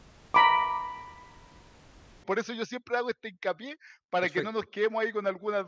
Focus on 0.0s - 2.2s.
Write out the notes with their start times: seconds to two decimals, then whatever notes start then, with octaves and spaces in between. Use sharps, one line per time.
0.34 A#5 B5 D6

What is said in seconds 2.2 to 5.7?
Por eso yo siempre hago este hincapié para que no nos quedemos ahí con algunas